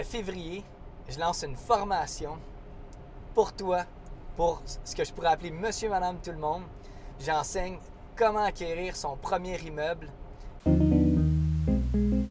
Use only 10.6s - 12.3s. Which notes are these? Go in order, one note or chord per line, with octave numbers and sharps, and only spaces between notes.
D#2 D3 F3 C4 D#4
D#4
B3 D4
D#2 D#3
B1 B2 G#3 C4
G#3
C4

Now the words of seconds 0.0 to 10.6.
février, je lance une formation pour toi, pour ce que je pourrais appeler Monsieur, Madame, tout le monde. J'enseigne comment acquérir son premier immeuble,